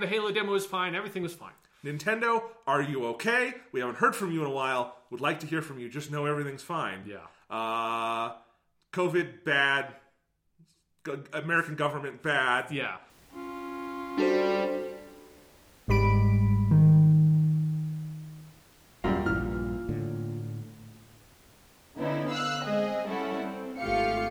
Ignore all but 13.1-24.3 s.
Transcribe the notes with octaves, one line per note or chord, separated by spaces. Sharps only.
C#4 F4
G3 D4 F#4 A4 C5
G1 G#2 G3 B5 D7
D#3
D#1 F#2 G3 A#3 F4 F5
A#1 G2 E3 F6
A2 D3
D3 B3 C#4 D#4 E4
F5 E6 F#6
G#3 C4 G#4 D#5
G3 C#4 E4 A4 F#5
C4
G#1 A3 F4 G4 F5 C#7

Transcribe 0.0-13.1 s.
The Halo demo was fine. Everything was fine. Nintendo, are you okay? We haven't heard from you in a while. Would like to hear from you. Just know everything's fine. Yeah. Uh, COVID bad. American government bad. Yeah.